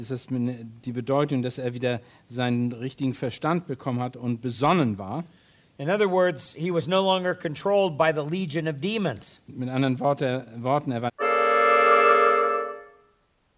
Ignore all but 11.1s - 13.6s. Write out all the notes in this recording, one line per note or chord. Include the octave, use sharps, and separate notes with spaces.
C#3 A#3 G#4 A4 D5 E6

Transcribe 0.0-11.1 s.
ist das die Bedeutung, dass er wieder seinen richtigen Verstand bekommen hat und besonnen war. In other words, he was no longer controlled by the legion of demons. Mit anderen Worte, Worten, er war